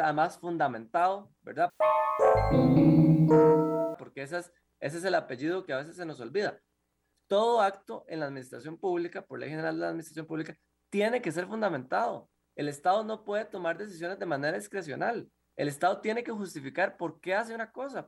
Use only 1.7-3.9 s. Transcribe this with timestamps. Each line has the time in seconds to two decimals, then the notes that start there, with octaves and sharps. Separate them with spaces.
1.80 D#5 A5 C6 C#6 D#6
2.19 A4 C5 C#5 E5 F#5 G5
2.35 G#1 G5 C7
2.51 C#3 E3 B3 C4
2.76 D#3 E3 B3 C#4
3.28 D#4 A#4 E5